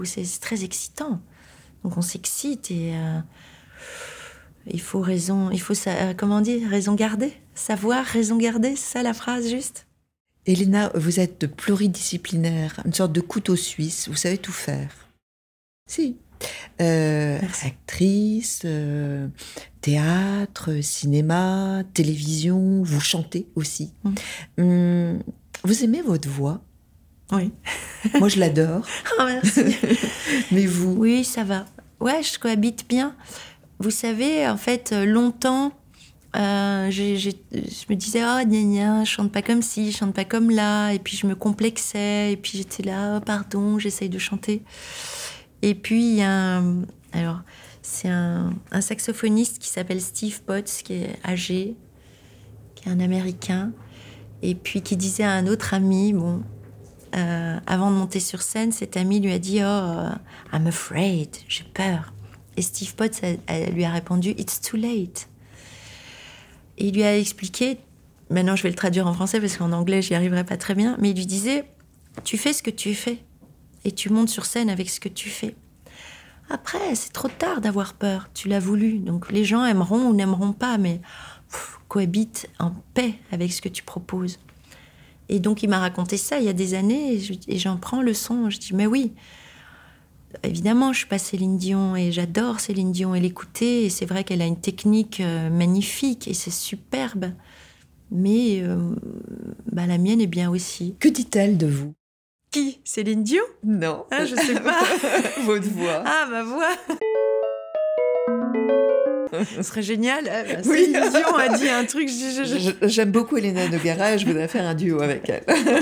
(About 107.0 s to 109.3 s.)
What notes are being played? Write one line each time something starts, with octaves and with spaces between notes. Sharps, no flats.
A4
C#5
E5
D#5
B4
E5
A#3
C4
A4
C#5
C5
D4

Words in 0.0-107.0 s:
C'est très excitant. Donc on s'excite et euh, il faut raison. Il faut ça. Euh, comment dire Raison garder. Savoir raison garder. C'est ça la phrase juste. Elena, vous êtes pluridisciplinaire, une sorte de couteau suisse. Vous savez tout faire. Si, euh, actrice, euh, théâtre, cinéma, télévision, vous chantez aussi. Mm. Hum, vous aimez votre voix? Oui. Moi, je l'adore. oh, merci. Mais vous? Oui, ça va. Ouais, je cohabite bien. Vous savez, en fait, longtemps, euh, je me disais, oh, gna gna, je chante pas comme ci, je chante pas comme là. Et puis, je me complexais. Et puis, j'étais là, oh, pardon, j'essaye de chanter. Et puis, un, alors, c'est un, saxophoniste qui s'appelle Steve Potts, qui est âgé, qui est un Américain, et puis qui disait à un autre ami, bon, euh, avant de monter sur scène, cet ami lui a dit, oh, euh, I'm afraid, j'ai peur. Et Steve Potts lui a répondu, It's too late. Et il lui a expliqué, maintenant je vais le traduire en français parce qu'en anglais j'y arriverai pas très bien, mais il lui disait, tu fais ce que tu fais et tu montes sur scène avec ce que tu fais. Après, c'est trop tard d'avoir peur. Tu l'as voulu. Donc les gens aimeront ou n'aimeront pas, mais cohabite en paix avec ce que tu proposes. Et donc il m'a raconté ça il y a des années et j'en prends le son. Je dis mais oui, évidemment je suis pas Céline Dion et j'adore Céline Dion et l'écouter. Et c'est vrai qu'elle a une technique euh, magnifique et c'est superbe. Mais euh, bah, la mienne est bien aussi. Que dit-elle de vous? Qui? Céline Dion? Non. Ah, je sais pas. Votre voix. Ah, ma voix.